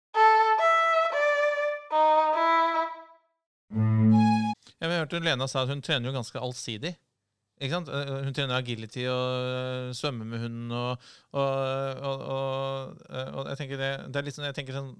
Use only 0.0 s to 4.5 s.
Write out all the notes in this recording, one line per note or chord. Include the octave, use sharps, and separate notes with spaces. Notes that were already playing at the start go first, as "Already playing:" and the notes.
A4
E5
D5
D#4
E4
A2
G#5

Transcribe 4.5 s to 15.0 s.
Jeg hørte Lena sa at hun trener jo ganske allsidig. Ikke sant? Eh, Hun trener agility og eh, svømmer med hunden. Og, og, og, og, eh, jeg tenker det, det er litt sånn, jeg tenker sånn